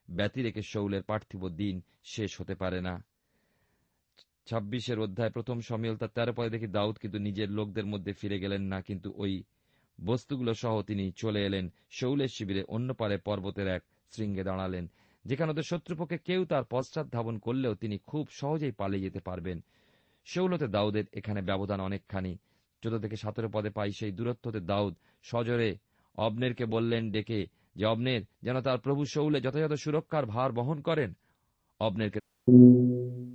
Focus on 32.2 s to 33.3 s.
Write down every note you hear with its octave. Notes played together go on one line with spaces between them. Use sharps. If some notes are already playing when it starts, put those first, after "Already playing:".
B2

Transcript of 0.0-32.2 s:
ব্যতি রেখে শৌলের পার্থিব দিন শেষ হতে পারে না। ছাব্বিশের অধ্যায় প্রথম সমিল, তার তেরো পরে দেখি দাউদ কিন্তু নিজের লোকদের মধ্যে ফিরে গেলেন না, কিন্তু ওই বস্তুগুলো সহ তিনি চলে এলেন। শৌলের শিবিরে অন্য পারে পর্বতের এক শৃঙ্গে দাঁড়ালেন, যেখানে ওদের শত্রুপক্ষে কেউ তার পশ্চাৎ ধাবন করলেও তিনি খুব সহজেই পালিয়ে যেতে পারবেন। শৌলতে দাউদের এখানে ব্যবধান অনেকখানি। চোদ্দ থেকে সতেরো পদে পাই সেই দূরত্বতে দাউদ সজরে অবনেরকে বললেন, ডেকে, যে অবনের, যেন তার প্রভু শৌলে যথাযথ সুরক্ষার ভার বহন করেন। অবনেরকে